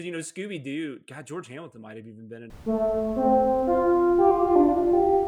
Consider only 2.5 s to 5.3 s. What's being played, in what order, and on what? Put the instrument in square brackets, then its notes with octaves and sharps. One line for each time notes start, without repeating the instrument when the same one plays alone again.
[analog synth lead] A3
C4
F4
G4
F4
F4
D4
F4
G4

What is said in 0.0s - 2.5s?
you know Scooby Doo. God, George Hamilton might have even been in